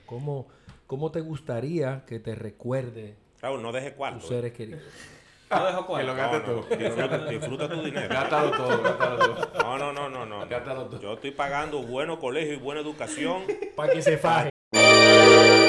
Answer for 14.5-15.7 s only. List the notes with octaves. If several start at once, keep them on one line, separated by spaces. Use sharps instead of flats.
A2 G4 A#4 B4 D5 D#5 G5 D7